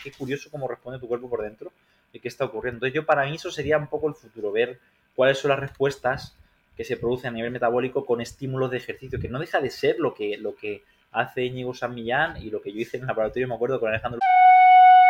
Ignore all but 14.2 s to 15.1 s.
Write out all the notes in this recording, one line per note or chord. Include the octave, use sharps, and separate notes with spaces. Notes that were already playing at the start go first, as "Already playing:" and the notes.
G5
F#5